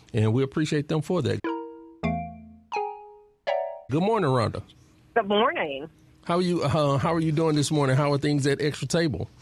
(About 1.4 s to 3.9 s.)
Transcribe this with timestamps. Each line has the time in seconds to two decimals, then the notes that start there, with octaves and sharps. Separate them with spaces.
1.44 E4 A#4 A#5
2.03 E2 E3 A3 F5 D7
2.72 G#4 G5 G#5 A#5
3.47 C#5 D5 E5 F#5 G5 A#5